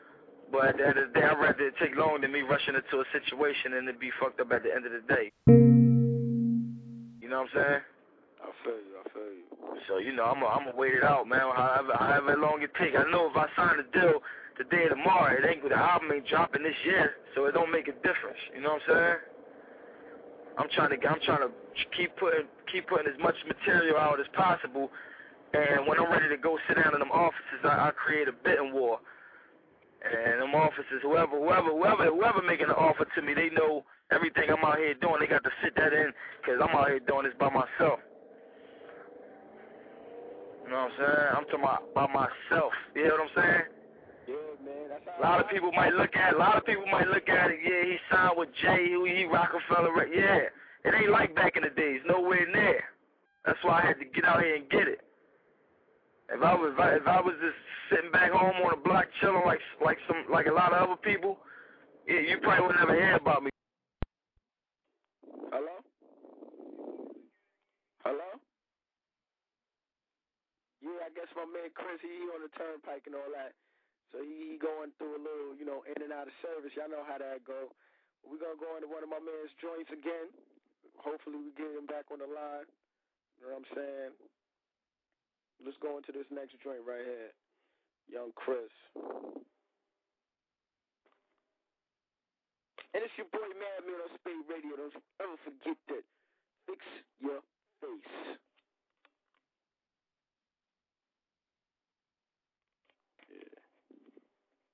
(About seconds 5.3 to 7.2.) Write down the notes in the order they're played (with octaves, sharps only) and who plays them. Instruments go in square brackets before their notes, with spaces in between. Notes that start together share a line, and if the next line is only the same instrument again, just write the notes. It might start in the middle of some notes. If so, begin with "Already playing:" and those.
[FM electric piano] C3 A#3